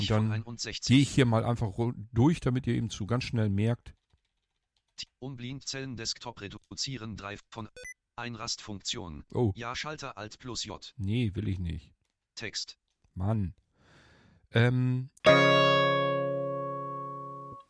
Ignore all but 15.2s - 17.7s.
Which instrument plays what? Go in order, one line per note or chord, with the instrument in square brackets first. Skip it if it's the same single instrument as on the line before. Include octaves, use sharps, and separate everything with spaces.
[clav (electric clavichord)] C#3 F3 [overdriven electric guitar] C#5 [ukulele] D#5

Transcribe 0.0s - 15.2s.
und dann von 61. Gehe ich hier mal einfach durch, damit ihr eben zu ganz schnell merkt. Um Blindzellen Desktop reduzieren 3 von Einrastfunktion. Oh, Ja Schalter Alt plus J. nee, will ich nicht. Text. Mann. Ähm,